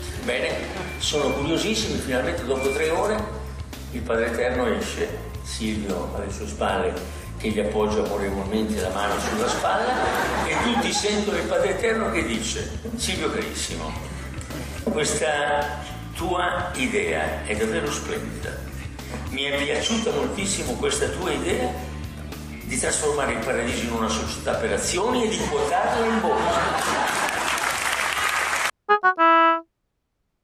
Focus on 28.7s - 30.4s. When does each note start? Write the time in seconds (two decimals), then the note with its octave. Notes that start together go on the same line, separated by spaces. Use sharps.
28.90 G#4
29.04 F#4
29.19 E4